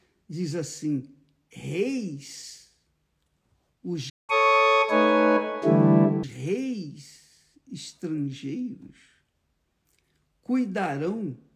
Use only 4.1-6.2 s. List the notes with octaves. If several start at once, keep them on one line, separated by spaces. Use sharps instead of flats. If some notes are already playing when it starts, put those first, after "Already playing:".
A4 C#5 C#6 D#6
A3 D#4 B4 C#5 G#5
D3 E3 G3 A3 E4